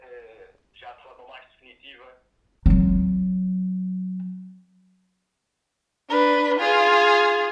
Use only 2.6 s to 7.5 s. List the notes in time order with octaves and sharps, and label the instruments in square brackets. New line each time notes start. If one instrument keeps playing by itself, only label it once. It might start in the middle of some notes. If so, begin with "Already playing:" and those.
[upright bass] F#3 C4
[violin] D4 B4
F4 G#4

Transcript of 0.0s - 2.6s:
já de forma mais definitiva